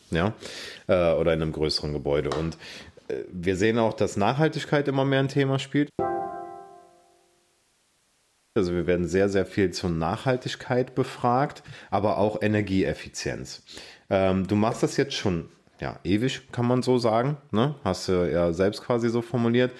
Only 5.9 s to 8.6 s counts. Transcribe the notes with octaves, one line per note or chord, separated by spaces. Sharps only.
F4 G4 C5 E5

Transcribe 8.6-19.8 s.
Also wir werden sehr, sehr viel zur Nachhaltigkeit befragt, aber auch Energieeffizienz. Ähm, du machst das jetzt schon ja, ewig, kann man so sagen. Ne? Hast du ja selbst quasi so formuliert.